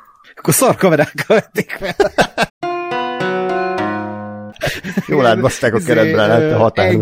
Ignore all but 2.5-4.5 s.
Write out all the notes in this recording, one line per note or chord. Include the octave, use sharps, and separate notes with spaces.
F4
B3
F#3
F4
G#2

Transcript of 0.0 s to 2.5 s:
Akkor szar kamerákkal vették fel.